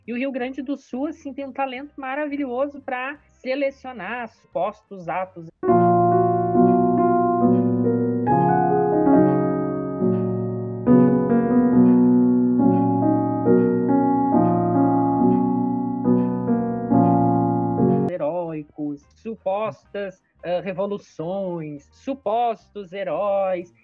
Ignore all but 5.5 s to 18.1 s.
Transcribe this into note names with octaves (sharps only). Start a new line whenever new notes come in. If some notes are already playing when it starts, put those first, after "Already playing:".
F#4
A#2 F3 F4
F#4
B2 F#3 F4
F4
A#2 F#3 B3
A#4
C#3 F3 G#5
F#5
G#4
D#4
C#4
C#3 F#3 D#4
A#2 F#3
C#3 F#3 B3
B3
A#3
B3
B2 F#3
A#2 F#3 C#4
D#4
B2 F#3 A#4
C#4
A#2 F3 D#4
C#4
B2 F#3
B2 F#3 B3
A#3
A#2 F3 C#4
C#3 F#3 A#3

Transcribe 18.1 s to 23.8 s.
heróicos, supostas uh, revoluções, supostos heróis.